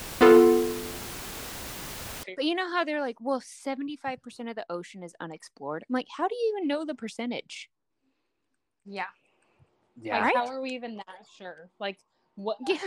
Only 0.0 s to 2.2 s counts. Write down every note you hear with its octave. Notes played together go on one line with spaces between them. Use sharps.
B3 F4 A4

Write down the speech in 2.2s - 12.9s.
But you know how they're like, well, seventy five percent of the ocean is unexplored. I'm like, how do you even know the percentage? Yeah. Yeah, Like, Right? how are we even that sure? Like, what? Yeah.